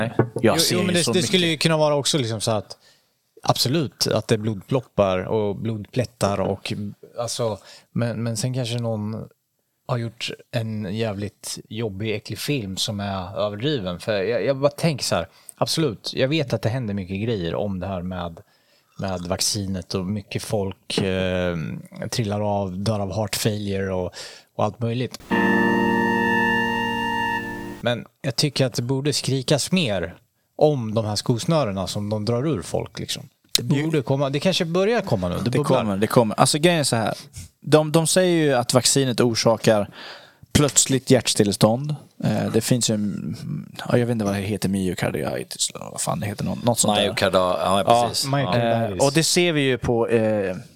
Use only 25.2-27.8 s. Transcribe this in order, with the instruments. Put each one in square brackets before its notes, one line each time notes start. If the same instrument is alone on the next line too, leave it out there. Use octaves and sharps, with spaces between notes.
[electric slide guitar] G2 A#2 [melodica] A5 A#5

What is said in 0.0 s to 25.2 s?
Nej. Jag Jo, ser jo, men det, så det skulle ju kunna vara också liksom så att absolut att det är blodploppar och blodplättar och alltså, men, men sen kanske någon har gjort en jävligt jobbig, äcklig film som är överdriven. För jag, jag bara tänker så här, absolut, jag vet att det händer mycket grejer om det här med med vaccinet och mycket folk eh, trillar av, dör av heart failure och, och allt möjligt.